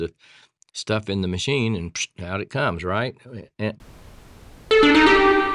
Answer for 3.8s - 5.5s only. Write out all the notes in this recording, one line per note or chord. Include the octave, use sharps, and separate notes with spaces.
A4
D4
D#4
G4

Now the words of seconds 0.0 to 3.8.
the stuff in the machine and out it comes, right? And,